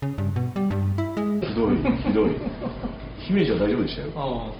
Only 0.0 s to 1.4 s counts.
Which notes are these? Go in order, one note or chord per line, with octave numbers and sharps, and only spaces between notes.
C#3
G2
B2
G3
G2
E4
G#3